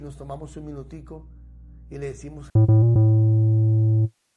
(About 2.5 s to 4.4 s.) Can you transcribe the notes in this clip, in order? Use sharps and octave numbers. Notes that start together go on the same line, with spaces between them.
A2
A2
A#2
A2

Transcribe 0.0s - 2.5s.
nos tomamos un minutico y le decimos